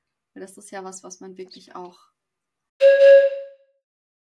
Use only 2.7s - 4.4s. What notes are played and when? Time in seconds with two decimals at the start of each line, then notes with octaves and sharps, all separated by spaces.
2.81 C#5
2.99 C#5